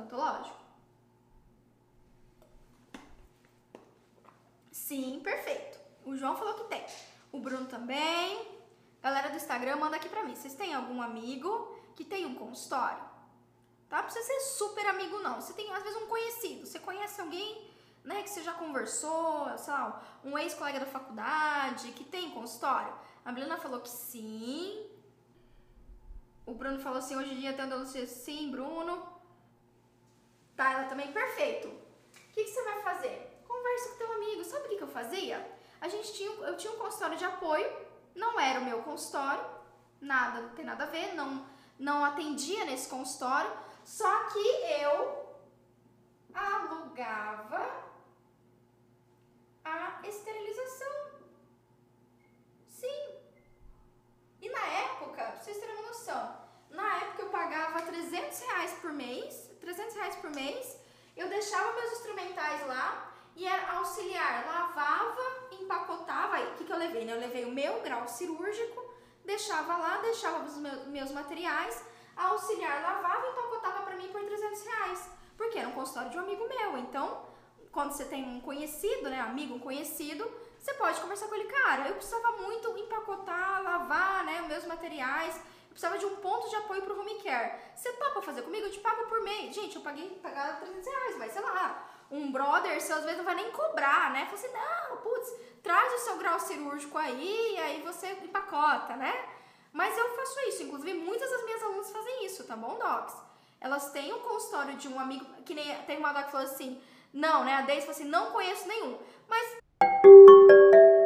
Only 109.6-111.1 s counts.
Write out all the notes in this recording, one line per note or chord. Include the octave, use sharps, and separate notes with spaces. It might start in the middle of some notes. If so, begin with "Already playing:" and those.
G5
G4
C#6
D5
E5